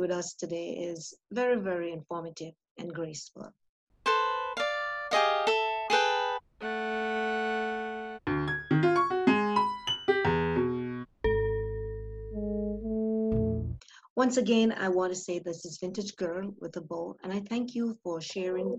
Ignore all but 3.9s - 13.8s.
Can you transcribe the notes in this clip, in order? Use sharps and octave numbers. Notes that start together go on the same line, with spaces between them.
A4 B4 C5
D5 F5
G4 G#4 D#5 F5
A4 E5
G#4 A4 B4 G5
A3 F#5
D2
G#6
D#3
F4
C#6
F#4
G#3
B5
F#7
G4
E2
B2
G#1 A4
G#3
A3
A#1 E2